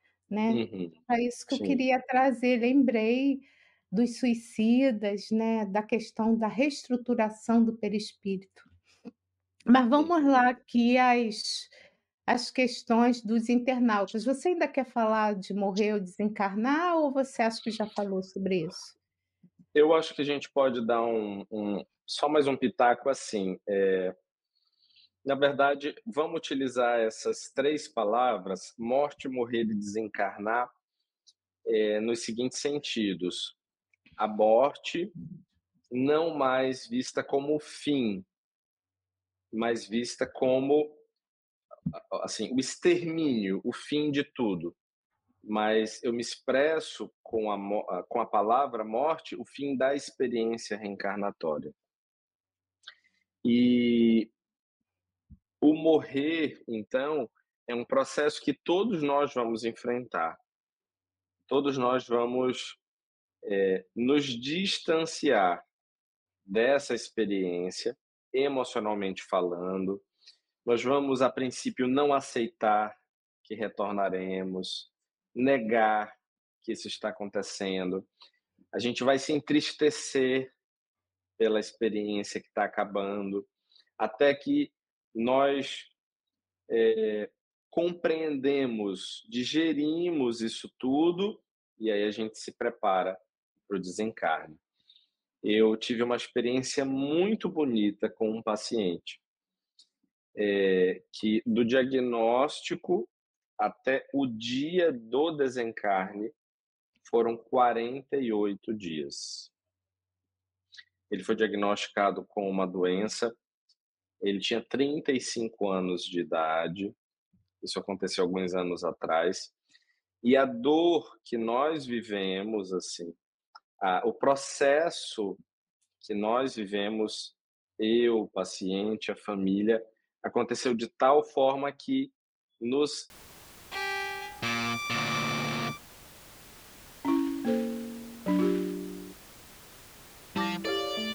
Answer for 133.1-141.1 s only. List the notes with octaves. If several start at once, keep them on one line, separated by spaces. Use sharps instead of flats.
G4 G#5
A#2 D6
D2 A#2
C#4 E4
A#3 A4 C5
F#3 D4
F4 G4
F3 G3 E4 A5 D6 A#6
E4 G4 A4 C#5 D5 F5
A3 D6